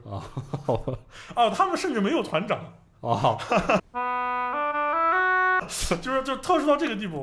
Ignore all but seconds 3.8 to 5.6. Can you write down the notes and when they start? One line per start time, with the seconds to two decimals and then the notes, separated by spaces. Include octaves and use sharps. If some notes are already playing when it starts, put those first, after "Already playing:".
3.95 B3
4.53 D4
4.73 D4
4.93 E4
5.12 F#4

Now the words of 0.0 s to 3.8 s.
啊，好吧，啊，他们甚至没有团长，啊，